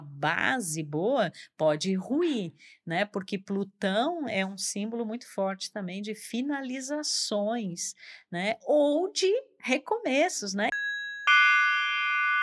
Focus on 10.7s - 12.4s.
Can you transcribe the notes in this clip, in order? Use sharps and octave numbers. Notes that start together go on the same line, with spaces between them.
G#6
D6 F#6 C7 D7 D#7 G7